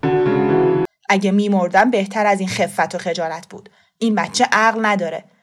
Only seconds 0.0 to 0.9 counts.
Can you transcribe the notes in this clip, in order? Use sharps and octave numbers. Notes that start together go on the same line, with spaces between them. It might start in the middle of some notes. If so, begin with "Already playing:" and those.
D3 F#4
C#3 G#3
E3 F#4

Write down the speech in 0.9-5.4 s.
اگه میمردم بهتر از این خفت و خجالت بود. این بچه عقل نداره.